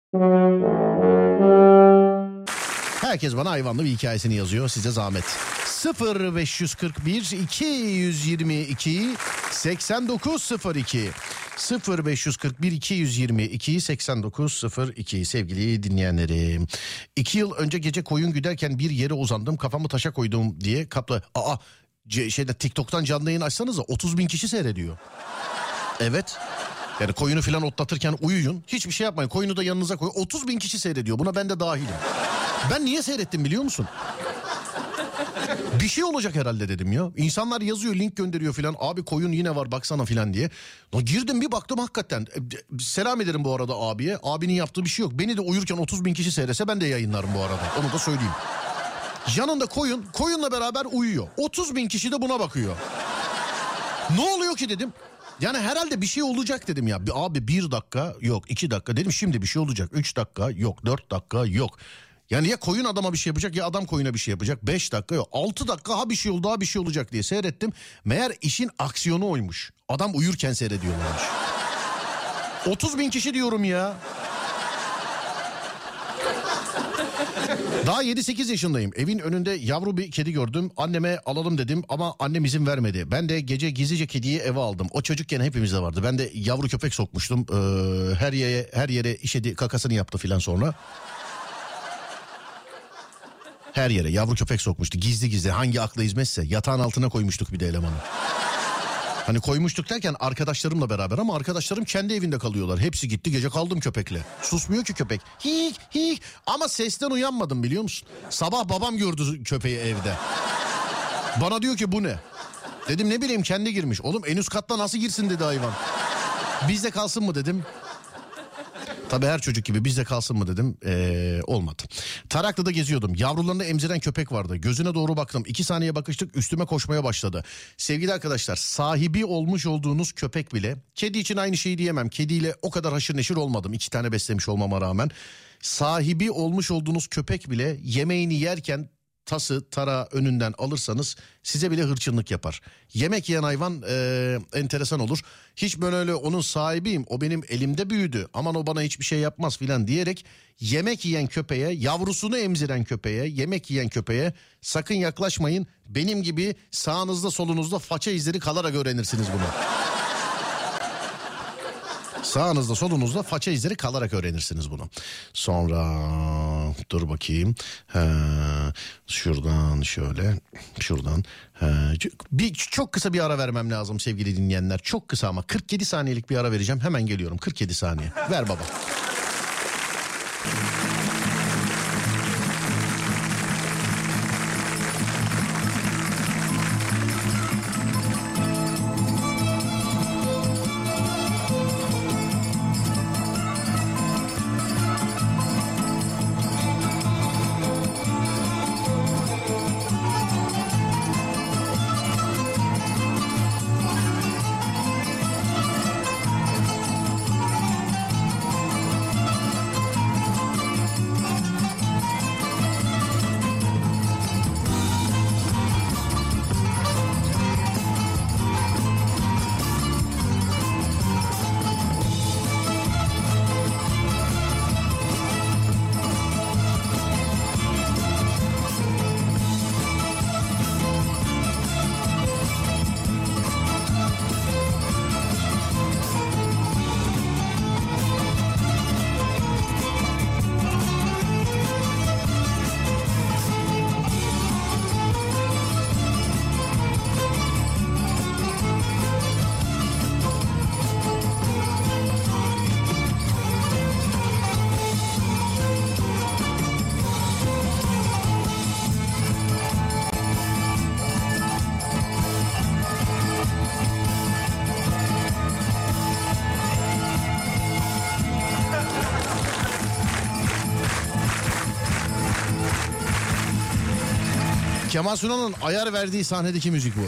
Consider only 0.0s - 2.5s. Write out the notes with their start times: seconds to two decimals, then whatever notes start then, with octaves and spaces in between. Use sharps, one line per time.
0.13 F#3
0.60 A1
0.97 F#2
1.37 G3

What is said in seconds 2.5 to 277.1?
Herkes bana hayvanlı bir hikayesini yazıyor. Size zahmet. 0 541 222 8902 0 541 222 8902 sevgili dinleyenlerim. İki yıl önce gece koyun güderken bir yere uzandım kafamı taşa koydum diye kapla. Aa şeyde TikTok'tan canlı yayın açsanıza 30 bin kişi seyrediyor. Evet. Yani koyunu filan otlatırken uyuyun. Hiçbir şey yapmayın. Koyunu da yanınıza koyun. 30 bin kişi seyrediyor. Buna ben de dahilim. Ben niye seyrettim biliyor musun? Bir şey olacak herhalde dedim ya. İnsanlar yazıyor link gönderiyor filan. Abi koyun yine var baksana filan diye. Girdim bir baktım hakikaten. E, Selam ederim bu arada abiye. Abinin yaptığı bir şey yok. Beni de uyurken 30 bin kişi seyrese ben de yayınlarım bu arada. Onu da söyleyeyim. Yanında koyun. Koyunla beraber uyuyor. 30 bin kişi de buna bakıyor. Ne oluyor ki dedim. Yani herhalde bir şey olacak dedim ya. Abi bir dakika yok iki dakika dedim şimdi bir şey olacak. Üç dakika yok dört dakika yok. Yani ya koyun adama bir şey yapacak ya adam koyuna bir şey yapacak. Beş dakika yok. Altı dakika ha bir şey oldu ha bir şey olacak diye seyrettim. Meğer işin aksiyonu oymuş. Adam uyurken seyrediyorlarmış. 30 bin kişi diyorum ya. Daha 7-8 yaşındayım. Evin önünde yavru bir kedi gördüm. Anneme alalım dedim ama annem izin vermedi. Ben de gece gizlice kediyi eve aldım. O çocukken hepimizde vardı. Ben de yavru köpek sokmuştum. Ee, her yere her yere işedi kakasını yaptı filan sonra. Her yere yavru köpek sokmuştu. Gizli gizli hangi akla hizmetse yatağın altına koymuştuk bir de elemanı. Hani koymuştuk derken arkadaşlarımla beraber ama arkadaşlarım kendi evinde kalıyorlar. Hepsi gitti gece kaldım köpekle. Susmuyor ki köpek. Hik hik ama sesten uyanmadım biliyor musun? Sabah babam gördü köpeği evde. Bana diyor ki bu ne? Dedim ne bileyim kendi girmiş. Oğlum en üst katta nasıl girsin dedi hayvan. Bizde kalsın mı dedim. Tabii her çocuk gibi bizde kalsın mı dedim. Ee, olmadı. Taraklı'da geziyordum. Yavrularını emziren köpek vardı. Gözüne doğru baktım. İki saniye bakıştık üstüme koşmaya başladı. Sevgili arkadaşlar sahibi olmuş olduğunuz köpek bile. Kedi için aynı şeyi diyemem. Kediyle o kadar haşır neşir olmadım. İki tane beslemiş olmama rağmen. Sahibi olmuş olduğunuz köpek bile yemeğini yerken tası tara önünden alırsanız size bile hırçınlık yapar. Yemek yiyen hayvan e, enteresan olur. Hiç böyle öyle onun sahibiyim o benim elimde büyüdü aman o bana hiçbir şey yapmaz filan diyerek yemek yiyen köpeğe yavrusunu emziren köpeğe yemek yiyen köpeğe sakın yaklaşmayın. Benim gibi sağınızda solunuzda faça izleri kalarak öğrenirsiniz bunu. Sağınızda solunuzda faça izleri kalarak öğrenirsiniz bunu. Sonra dur bakayım. He, şuradan şöyle şuradan. He, bir çok kısa bir ara vermem lazım sevgili dinleyenler. Çok kısa ama 47 saniyelik bir ara vereceğim. Hemen geliyorum 47 saniye. Ver baba. Kemal Sunal'ın ayar verdiği sahnedeki müzik bu.